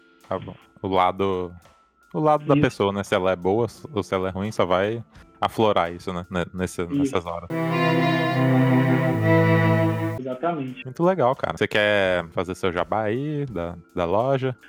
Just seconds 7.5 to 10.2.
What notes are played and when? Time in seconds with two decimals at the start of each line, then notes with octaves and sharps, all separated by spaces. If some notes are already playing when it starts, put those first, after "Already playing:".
Already playing: C3 E3
7.71 F4
8.00 F4
8.29 C3 E3
9.17 A2 E3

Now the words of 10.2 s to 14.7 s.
Exatamente. Muito legal, cara. Você quer fazer seu jabá aí da, da loja?